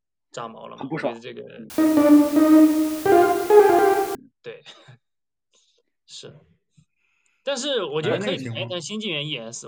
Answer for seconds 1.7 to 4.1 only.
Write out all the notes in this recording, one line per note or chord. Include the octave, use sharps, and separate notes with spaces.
D#4
D4
D#4
G4
F4
G#4
G4
F4
G4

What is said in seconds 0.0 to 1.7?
炸毛了嘛？不觉得这个